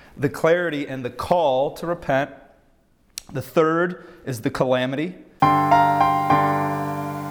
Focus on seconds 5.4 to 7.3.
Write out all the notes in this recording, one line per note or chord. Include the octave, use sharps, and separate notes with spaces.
G2 D3 G5 C6
F5 A#5
G5 C6
G2 D3 G5 C6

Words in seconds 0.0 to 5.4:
the clarity and the call to repent. The third is the calamity,